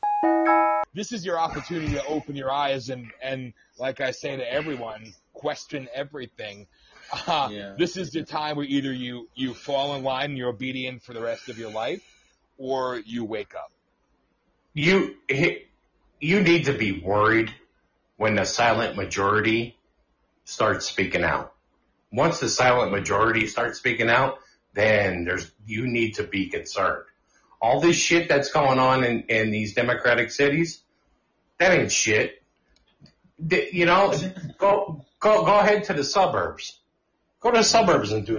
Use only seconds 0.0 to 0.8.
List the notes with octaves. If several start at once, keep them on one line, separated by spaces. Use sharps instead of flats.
G#5
E4 D#5 F#5
D#5 G#5 B5 E6 G#6 C#7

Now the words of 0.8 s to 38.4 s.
this is your opportunity to open your eyes and and like I say to everyone, question everything. Uh, Yeah. This is the time where either you you fall in line and you're obedient for the rest of your life, or you wake up. You you need to be worried when the silent majority starts speaking out. Once the silent majority starts speaking out, then there's you need to be concerned. All this shit that's going on in, in these democratic cities, that ain't shit. You know, go go go ahead to the suburbs. Go to the suburbs and do